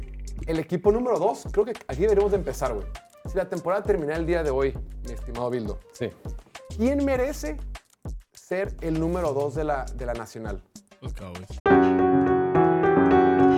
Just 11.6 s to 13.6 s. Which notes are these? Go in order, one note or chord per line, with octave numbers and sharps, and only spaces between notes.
G4
F#2 F#4
F#4
C#3
F#4
E3 F#4
G4
F#2
F#4
C#3 F#4